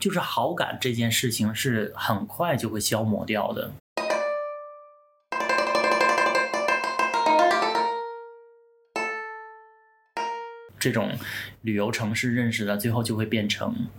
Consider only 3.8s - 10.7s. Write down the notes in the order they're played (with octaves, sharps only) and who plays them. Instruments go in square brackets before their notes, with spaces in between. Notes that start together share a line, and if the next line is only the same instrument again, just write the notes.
[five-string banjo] D#5
D5
C5
D5
C5
D5
C5
D5
C5
D5
C5
D5
C5
D5
C5
D5
C5
C5
C5
A#4
D#4
F4
G4
A4
A#4
A4
A#4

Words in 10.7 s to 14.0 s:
这种旅游城市认识的，最后就会变成。